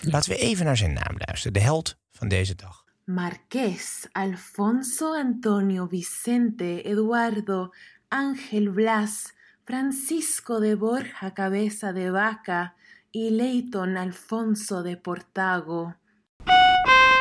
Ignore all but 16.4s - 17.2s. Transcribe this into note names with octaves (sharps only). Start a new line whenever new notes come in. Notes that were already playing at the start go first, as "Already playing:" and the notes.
F#5
C5